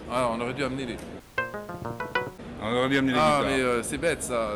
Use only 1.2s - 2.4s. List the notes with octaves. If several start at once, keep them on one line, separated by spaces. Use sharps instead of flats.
A#2 C5
G#3
F3
A#2
A3 B4
F#3 B4